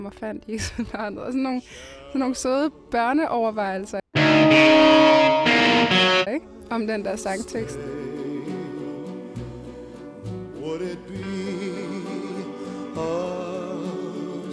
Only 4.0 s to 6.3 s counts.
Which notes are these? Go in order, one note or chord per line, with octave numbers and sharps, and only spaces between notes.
D2 D#4
C#3
E2 A#3
F#3